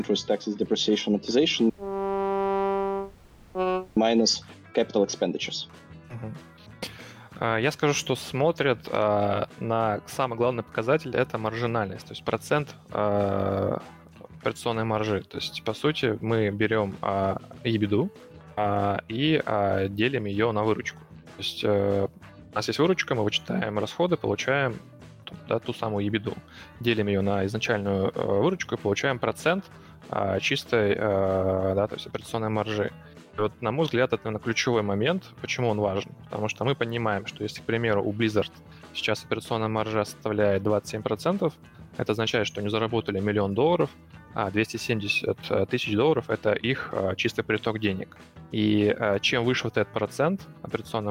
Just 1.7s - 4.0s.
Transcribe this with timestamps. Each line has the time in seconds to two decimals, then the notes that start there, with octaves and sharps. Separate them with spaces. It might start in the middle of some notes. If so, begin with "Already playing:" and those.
1.81 G3
3.56 F#3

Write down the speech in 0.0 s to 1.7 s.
Interest, Taxes, Depreciation, Amortization